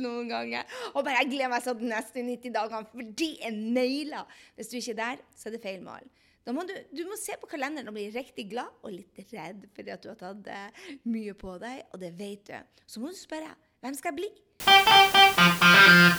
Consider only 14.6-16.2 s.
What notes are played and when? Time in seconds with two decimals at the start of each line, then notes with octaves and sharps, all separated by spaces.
14.68 G4
14.87 A4
14.92 G4
15.15 G4
15.38 F3
15.62 F3
15.74 G3
15.86 F3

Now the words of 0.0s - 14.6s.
noen ganger, og bare jeg gleder meg sånn de neste 90 dagene, for de er naila. Hvis du ikke er der, så er det feil mål. Må du, du må se på kalenderen og bli riktig glad og litt redd fordi at du har tatt uh, mye på deg, og det vet du. Så må du spørre hvem skal jeg bli?